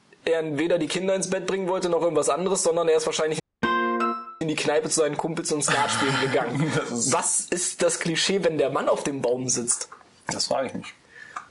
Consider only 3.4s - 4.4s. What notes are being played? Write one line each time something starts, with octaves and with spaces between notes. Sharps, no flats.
A#3 F4 C5 C6
E6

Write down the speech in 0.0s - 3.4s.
er weder die Kinder ins Bett bringen wollte noch irgendwas anderes, sondern er ist wahrscheinlich